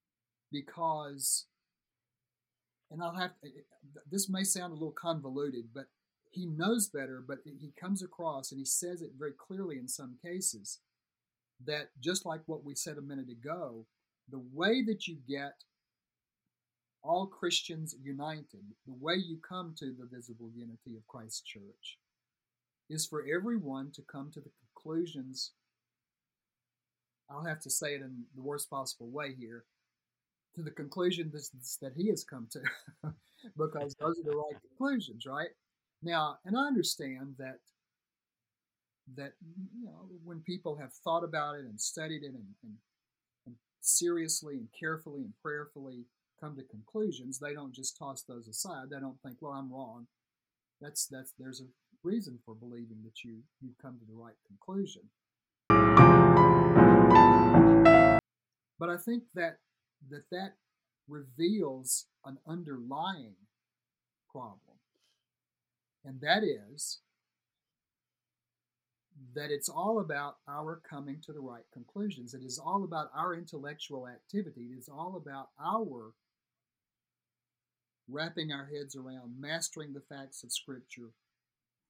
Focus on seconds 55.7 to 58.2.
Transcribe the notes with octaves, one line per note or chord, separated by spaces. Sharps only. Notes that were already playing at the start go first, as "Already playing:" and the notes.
Already playing: B1 A2 G#3 D6
E2 C3 F3 G#3 D6
B5
B1 A2 F3 G#3 B3
B5
A5
A1 A2 E3
E5
F5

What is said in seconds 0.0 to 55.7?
Because, and I'll have, this may sound a little convoluted, but he knows better, but he comes across and he says it very clearly in some cases that just like what we said a minute ago, the way that you get all Christians united, the way you come to the visible unity of Christ's church, is for everyone to come to the conclusions. I'll have to say it in the worst possible way here to the conclusion that he has come to, because those are the right conclusions, right? Now, and I understand that that you know when people have thought about it and studied it and, and, and seriously and carefully and prayerfully come to conclusions, they don't just toss those aside. They don't think, "Well, I'm wrong." That's that's there's a reason for believing that you you come to the right conclusion.